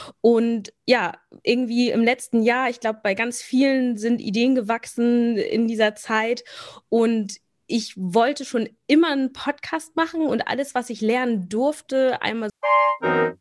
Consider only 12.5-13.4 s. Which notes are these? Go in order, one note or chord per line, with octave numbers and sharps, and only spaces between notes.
D5 G#5 A#5 C6
F#2 E3 B3 C4 D#4 A#4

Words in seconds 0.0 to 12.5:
Und ja, irgendwie im letzten Jahr, ich glaube, bei ganz vielen sind Ideen gewachsen in dieser Zeit. Und ich wollte schon immer einen Podcast machen und alles, was ich lernen durfte, einmal